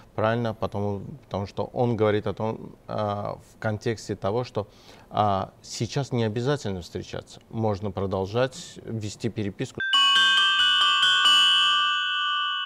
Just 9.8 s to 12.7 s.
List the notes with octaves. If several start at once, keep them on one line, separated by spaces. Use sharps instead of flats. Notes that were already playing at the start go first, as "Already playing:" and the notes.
Already playing: G6
C#6 F#7
G6 G7
D6 G7
F#6 F#7
D6 G7
F#6 G7
D6 F#7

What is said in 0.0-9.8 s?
правильно, потому, потому что он говорит о том, э, в контексте того, что э, сейчас не обязательно встречаться, можно продолжать вести переписку.